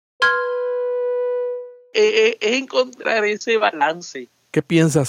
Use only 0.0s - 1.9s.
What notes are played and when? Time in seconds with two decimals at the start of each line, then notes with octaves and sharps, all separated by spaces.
0.22 B4 C6 F6 G#6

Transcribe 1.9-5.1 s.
es, es encontrar ese balance ¿Qué piensas